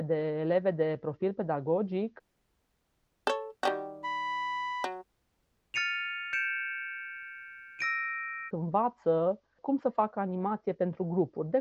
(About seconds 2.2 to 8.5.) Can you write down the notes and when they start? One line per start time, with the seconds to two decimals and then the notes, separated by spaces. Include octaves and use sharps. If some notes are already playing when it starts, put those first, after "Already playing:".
3.27 A4 C#5
3.63 D#3 G3 F#4
4.04 B5
4.84 F#3
5.74 F6 A6 C#7 D#7 F7
6.33 G6 C#7 D7 E7
7.79 E6 A#6 D7 D#7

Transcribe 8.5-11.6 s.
învață cum să facă animație pentru grupuri, de